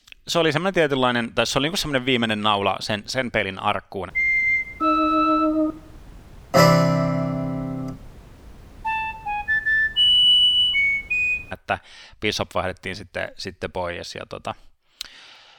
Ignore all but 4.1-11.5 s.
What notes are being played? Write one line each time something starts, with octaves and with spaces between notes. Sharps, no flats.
C7
D#4 E6
C3 E3 C4 D4 B4
A5
G#5
A6
A6
F#7
C#7
D#7